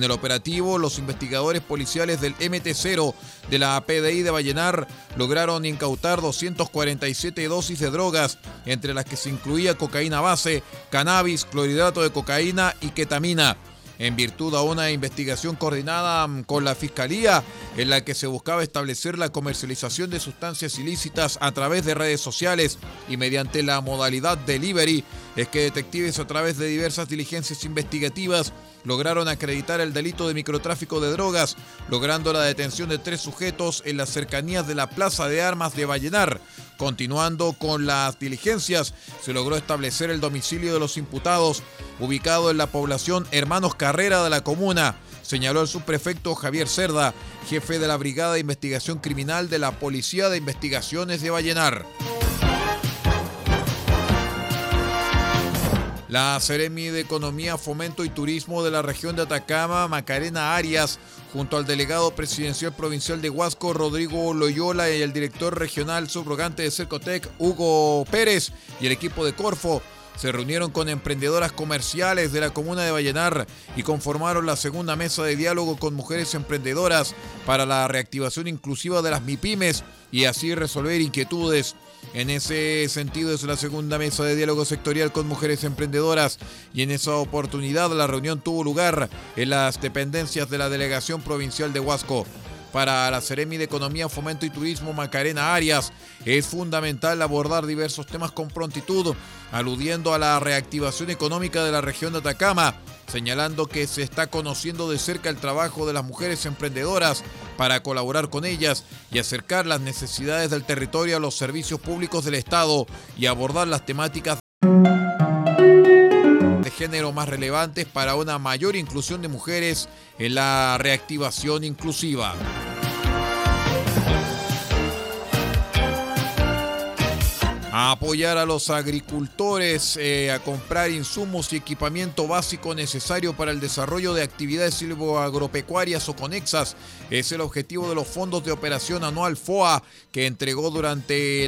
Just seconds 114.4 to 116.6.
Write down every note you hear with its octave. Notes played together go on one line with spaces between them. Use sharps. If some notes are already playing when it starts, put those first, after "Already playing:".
F#3
F5
D#3
E5
F#4
F#4
G#4
D4
F#2